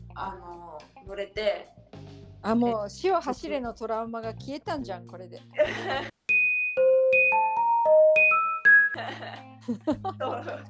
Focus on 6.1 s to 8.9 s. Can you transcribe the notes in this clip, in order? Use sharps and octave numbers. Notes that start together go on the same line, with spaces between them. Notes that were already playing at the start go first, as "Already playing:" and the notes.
D#7
C5
D#7
A5
A#5
D#5
D#7
E6
G#6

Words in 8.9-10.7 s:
そう